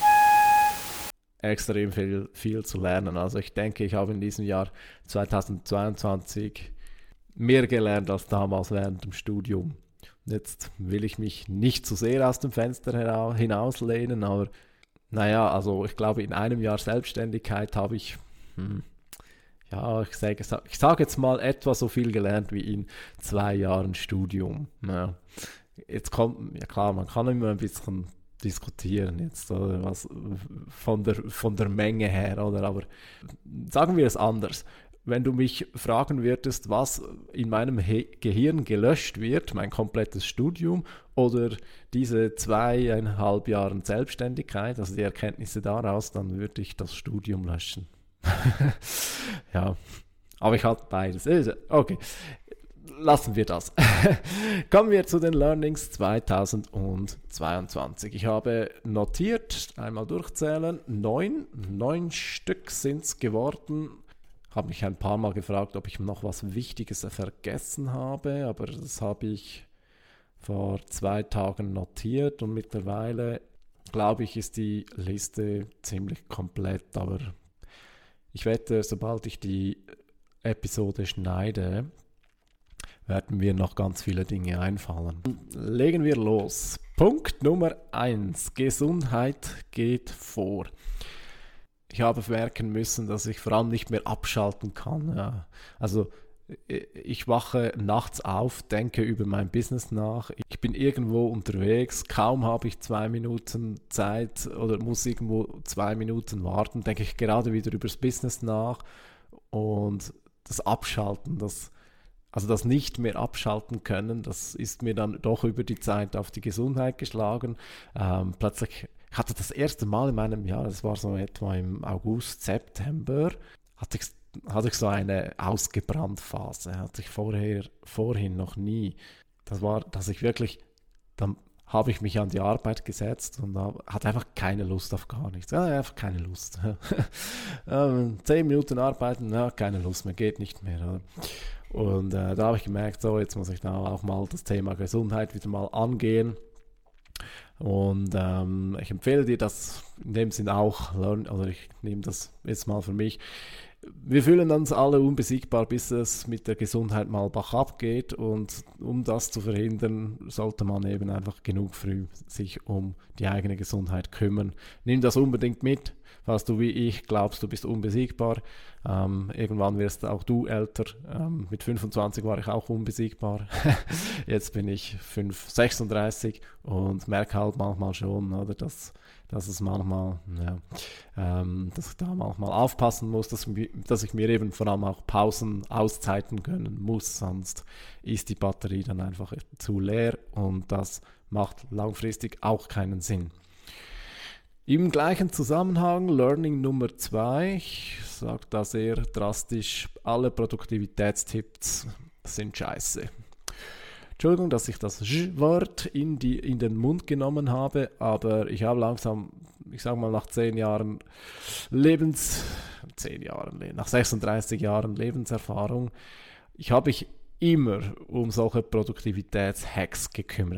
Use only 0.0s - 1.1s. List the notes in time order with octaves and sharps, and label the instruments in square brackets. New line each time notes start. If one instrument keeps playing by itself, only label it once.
[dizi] G#5